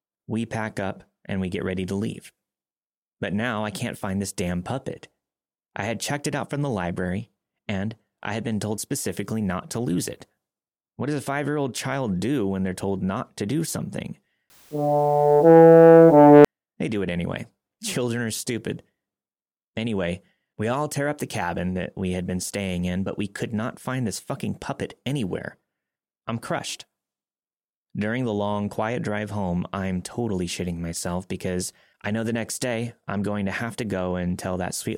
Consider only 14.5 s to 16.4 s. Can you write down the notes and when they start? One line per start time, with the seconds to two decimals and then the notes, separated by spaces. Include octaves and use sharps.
14.74 D3
15.42 E3
16.10 D3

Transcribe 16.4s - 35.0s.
They do it anyway. Children are stupid. Anyway, we all tear up the cabin that we had been staying in, but we could not find this fucking puppet anywhere. I'm crushed. During the long, quiet drive home, I'm totally shitting myself because I know the next day I'm going to have to go and tell that sweet